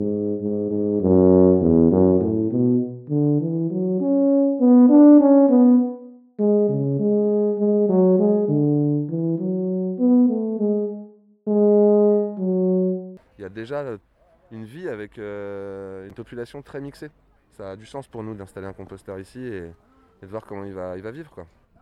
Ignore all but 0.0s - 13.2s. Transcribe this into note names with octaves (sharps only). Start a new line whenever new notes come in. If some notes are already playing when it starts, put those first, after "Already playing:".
Already playing: G#2
G#2
G#2
F#2
E2
F#2
A2
B2
D3
E3
F#3
C#4
B3
D4
C#4
B3
G#3
C#3
G#3
G#3
F#3
G#3
D3
E3
F#3
B3
A3
G#3
G#3
F#3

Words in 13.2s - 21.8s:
y a déjà une vie avec une population très mixée. Ça a du sens pour nous d'installer un composteur ici et, et de voir comment il va, il va vivre. Quoi.